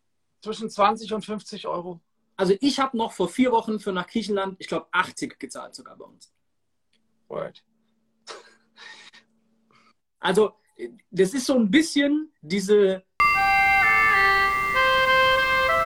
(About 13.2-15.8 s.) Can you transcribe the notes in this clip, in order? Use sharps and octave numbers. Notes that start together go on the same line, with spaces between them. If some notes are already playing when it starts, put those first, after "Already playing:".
Already playing: D6 C7
G5
A4
G4
C5
C5
C5
E5